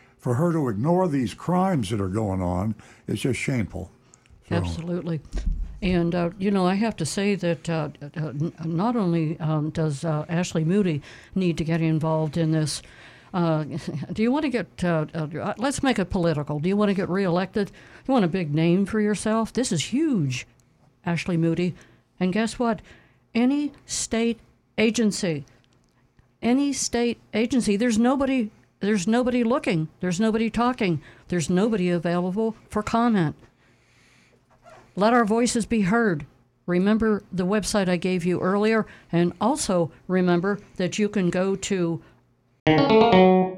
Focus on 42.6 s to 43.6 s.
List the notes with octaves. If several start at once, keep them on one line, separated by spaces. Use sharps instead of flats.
D#3
C#4
A3
A#3
F#3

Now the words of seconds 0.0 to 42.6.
for her to ignore these crimes that are going on is just shameful. So. Absolutely. And, uh, you know, I have to say that uh, uh not only um, does uh, Ashley Moody need to get involved in this, uh, do you want to get, uh, uh, uh, let's make it political. Do you want to get reelected? You want a big name for yourself? This is huge, Ashley Moody. And guess what? Any state agency, any state agency, there's nobody there's nobody looking, there's nobody talking, there's nobody available for comment. Let our voices be heard. Remember the website I gave you earlier, and also remember that you can go to